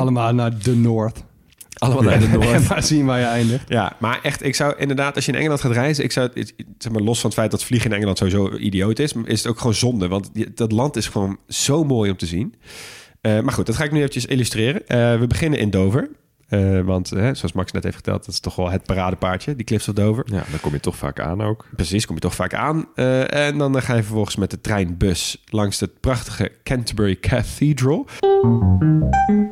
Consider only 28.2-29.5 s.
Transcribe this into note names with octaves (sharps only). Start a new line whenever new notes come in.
G4
A#2
F#2
D#3
C2
G5
G#3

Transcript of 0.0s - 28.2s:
Allemaal naar de Noord. Allemaal naar de En Noord. maar zien waar je eindigt. Ja, maar echt, ik zou inderdaad, als je in Engeland gaat reizen, ik zou, zeg maar, los van het feit dat vliegen in Engeland sowieso idioot is, is het ook gewoon zonde. Want dat land is gewoon zo mooi om te zien. Eh, maar goed, dat ga ik nu eventjes illustreren. Eh, we beginnen in Dover. Eh, want zoals Max net heeft verteld, dat is toch wel het paradepaardje, die Cliffs of Dover. Ja, daar kom je toch vaak aan ook. Precies, kom je toch vaak aan. En dan ga je vervolgens met de treinbus langs het prachtige Canterbury Cathedral.